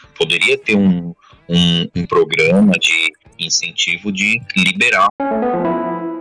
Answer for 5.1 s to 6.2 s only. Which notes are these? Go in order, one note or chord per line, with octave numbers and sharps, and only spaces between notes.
C#4
A3
B3
F3
E4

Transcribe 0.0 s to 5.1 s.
poderia ter um, um, um, programa de incentivo de liberar